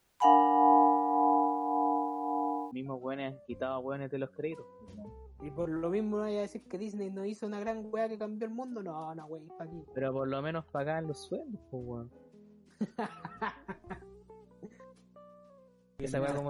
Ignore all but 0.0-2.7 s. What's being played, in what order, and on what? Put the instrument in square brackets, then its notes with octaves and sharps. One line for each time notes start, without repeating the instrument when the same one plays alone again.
[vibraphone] D4 A#4 F5 F#5 G#5 B5